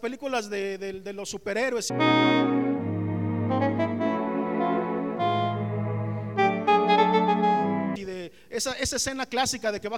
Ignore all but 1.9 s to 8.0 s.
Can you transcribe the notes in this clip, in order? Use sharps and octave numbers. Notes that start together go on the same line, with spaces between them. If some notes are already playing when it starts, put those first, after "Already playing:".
Already playing: B2 G#3 C#4 F#4 A#4
D#4
G#2 F3 A#3 D#4
C4
C#4
E4
F3 A3 C#4 E4 F#4 B4
F4
A2 E3 G#3 F4
F#3 A3 D4 G4
G#4
G#4
A4
A4
G#4
G#4
G#2 E3 G3 C4 E4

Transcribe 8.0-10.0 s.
y de esa, esa, escena clásica de que va